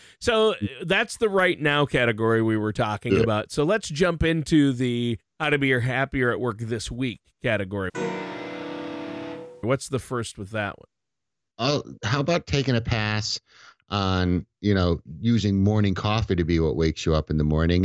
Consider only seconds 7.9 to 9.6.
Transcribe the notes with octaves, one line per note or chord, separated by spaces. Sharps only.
D#3 E3 F#3 A#3 D4 B4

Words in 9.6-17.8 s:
What's the first with that one? Oh, how about taking a pass on you know using morning coffee to be what wakes you up in the morning